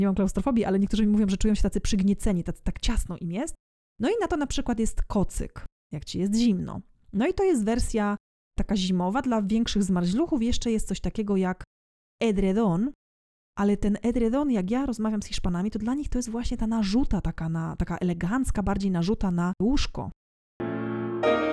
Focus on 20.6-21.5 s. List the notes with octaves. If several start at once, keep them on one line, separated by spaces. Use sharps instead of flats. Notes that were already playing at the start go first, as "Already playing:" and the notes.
Already playing: A#2 F3 A3 C#4
A#3 D#4 A#4 D#5